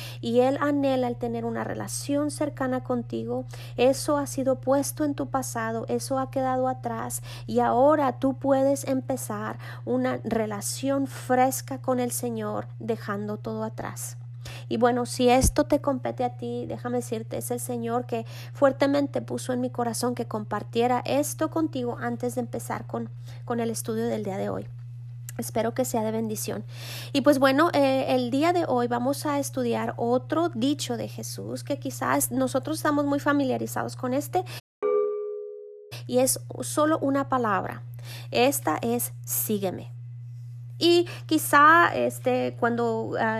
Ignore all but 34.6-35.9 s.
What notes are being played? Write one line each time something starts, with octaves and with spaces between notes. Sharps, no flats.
G#4 B4